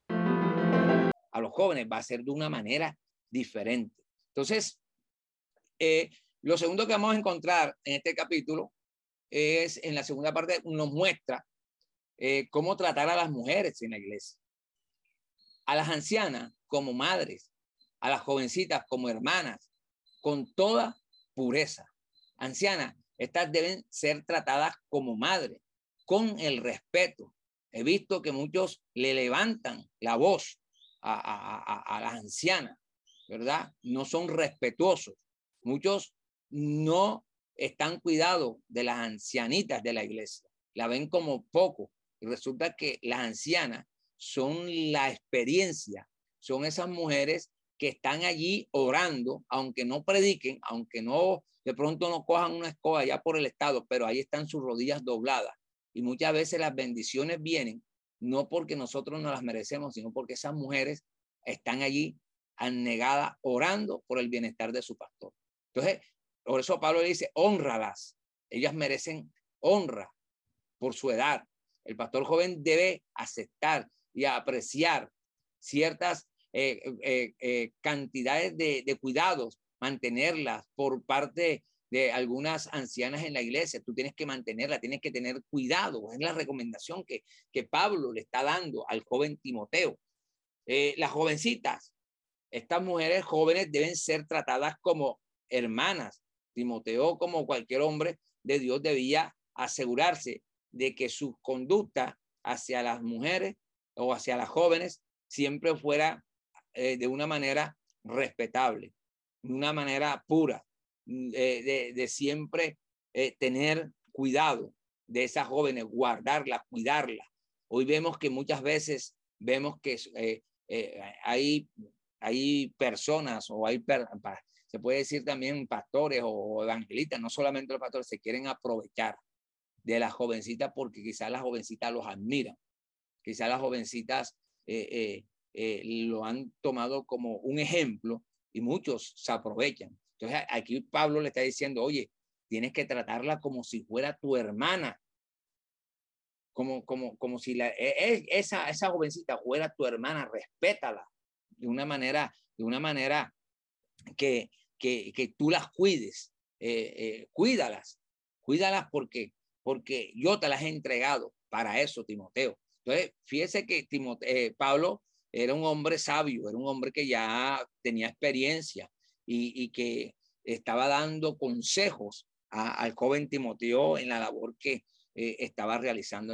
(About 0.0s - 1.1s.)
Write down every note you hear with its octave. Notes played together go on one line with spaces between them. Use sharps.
F3 A3
G3 B3
E3 G3
F3 A3
A3 C4
E4 G4